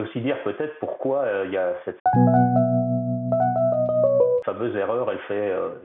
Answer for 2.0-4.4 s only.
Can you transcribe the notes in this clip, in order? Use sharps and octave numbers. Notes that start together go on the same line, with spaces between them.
F#5
B2 F#3 B3 G#5
E5
F#5
E5
E5
F#5
E5
D#5
D#5
C#5
B4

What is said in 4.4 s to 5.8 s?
fameuse erreur. Elle fait euh,